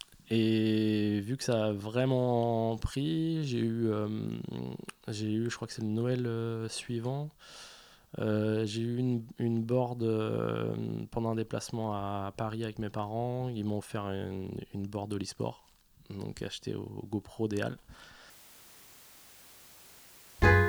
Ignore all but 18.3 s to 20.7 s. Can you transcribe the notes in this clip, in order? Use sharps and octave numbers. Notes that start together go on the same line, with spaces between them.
F#2 F4 G#4 B4